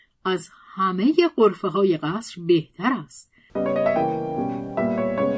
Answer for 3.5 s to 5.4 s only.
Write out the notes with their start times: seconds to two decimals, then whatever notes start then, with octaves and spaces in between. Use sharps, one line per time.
3.55 C#3 G3 B3 D#5
3.66 C#5
3.76 D#5
3.86 E5
3.96 C#3 E3 A#3 C#4 G5
4.37 B2 G3 C#4
4.77 A#2 G3 B3 E5
4.98 C#5
5.18 C#3 G#3 B3 C#5